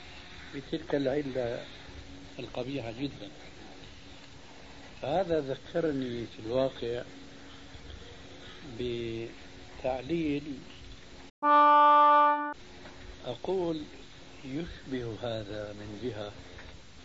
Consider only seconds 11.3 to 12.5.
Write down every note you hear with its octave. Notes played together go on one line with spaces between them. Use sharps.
D4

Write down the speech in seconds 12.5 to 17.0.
أقول يشبه هذا من جهة